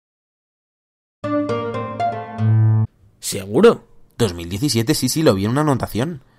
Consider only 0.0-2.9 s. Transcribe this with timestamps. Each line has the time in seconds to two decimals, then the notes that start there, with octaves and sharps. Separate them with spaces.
1.24 D4
1.49 A#3
1.74 C4
2.00 F5
2.12 A3
2.38 A2